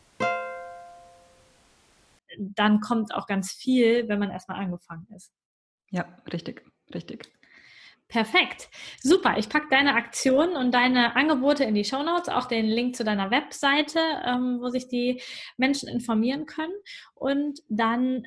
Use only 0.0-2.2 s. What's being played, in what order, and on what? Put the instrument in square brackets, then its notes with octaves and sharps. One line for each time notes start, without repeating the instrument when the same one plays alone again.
[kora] C5 F5